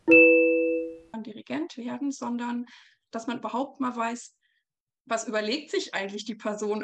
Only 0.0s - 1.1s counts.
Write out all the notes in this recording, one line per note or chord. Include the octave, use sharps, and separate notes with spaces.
E4 B4 E7